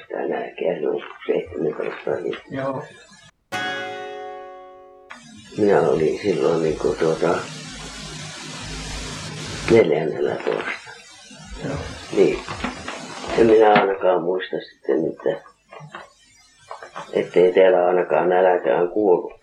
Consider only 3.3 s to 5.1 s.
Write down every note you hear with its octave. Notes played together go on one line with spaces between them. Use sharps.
C#4 F#4 G#4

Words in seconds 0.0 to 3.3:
sitä nälkeä, silloin 17. Niin Joo.